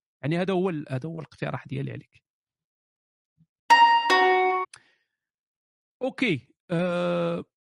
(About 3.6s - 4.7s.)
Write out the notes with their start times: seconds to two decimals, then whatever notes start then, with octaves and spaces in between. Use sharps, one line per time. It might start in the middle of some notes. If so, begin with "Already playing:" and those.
3.70 A#5
4.10 F#4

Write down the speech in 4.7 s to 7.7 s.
OK آه